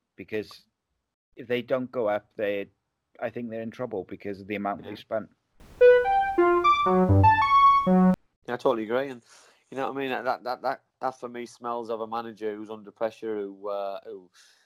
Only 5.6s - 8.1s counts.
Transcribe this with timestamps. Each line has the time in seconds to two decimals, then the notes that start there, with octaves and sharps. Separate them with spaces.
5.81 B4
6.05 G5
6.38 F4
6.64 D6
6.86 F#3
7.09 G2
7.24 A5
7.42 C#6
7.87 F#3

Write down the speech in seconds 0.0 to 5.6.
because if they don't go up, they, I think they're in trouble because of the amount Yeah. they've spent.